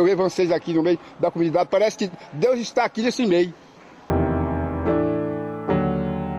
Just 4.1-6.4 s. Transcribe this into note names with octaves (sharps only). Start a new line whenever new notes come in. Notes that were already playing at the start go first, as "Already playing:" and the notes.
Already playing: F1 E2 C3 D#3
A2 E3 A3 D4
D#2 D3 F#3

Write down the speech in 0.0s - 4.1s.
eu ver vocês aqui no meio da comunidade. Parece que Deus está aqui nesse meio.